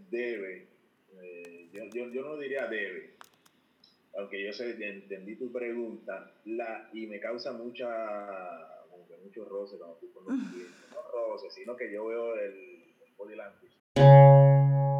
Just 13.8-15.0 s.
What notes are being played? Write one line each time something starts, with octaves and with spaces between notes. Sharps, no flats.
C#3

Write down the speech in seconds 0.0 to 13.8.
debe, eh, yo, yo, yo, no diría debe, aunque yo sé, entendí tu pregunta, la, y me causa mucha, como que mucho roce cuando tú con los clientes, no roce, sino que yo veo el, el body language